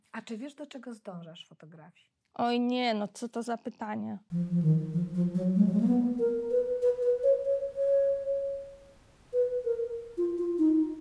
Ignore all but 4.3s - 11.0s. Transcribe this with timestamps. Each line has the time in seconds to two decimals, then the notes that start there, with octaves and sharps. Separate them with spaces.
4.31 F3
4.51 F3
4.62 D#3
4.93 F3
5.15 F3
5.35 F#3
5.56 G#3
5.67 F#3
5.74 G#3
5.80 A#3
5.87 B3
6.19 A#4
6.51 B4
6.82 B4
7.03 B4
7.23 C#5
7.45 C#5
7.76 C#5
9.33 B4
9.65 A#4
10.18 F4
10.38 F4
10.59 D#4